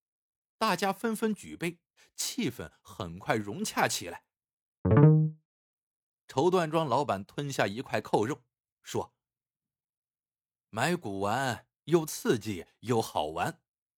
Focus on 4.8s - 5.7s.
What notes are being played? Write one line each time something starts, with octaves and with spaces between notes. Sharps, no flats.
F#2
A2
D3
D#3